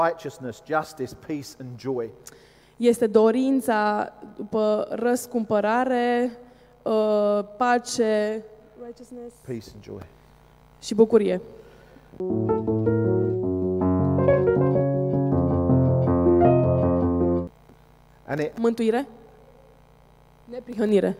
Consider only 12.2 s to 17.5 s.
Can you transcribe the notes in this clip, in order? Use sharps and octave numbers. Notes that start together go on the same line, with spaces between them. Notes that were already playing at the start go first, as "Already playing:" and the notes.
Already playing: F#3
A2
A2 A4
A2 A4
A2 A#4
F#3
F#3
F#2
F#3
F#2
C#3
F#3 C5
C#5
C5
F#3
A#4
C#3 C5
C#3 C#5
F#3
C#3
F2
F2
C3
F2
F2
F3
F5
C3 D#5
F2
F2
F2
F3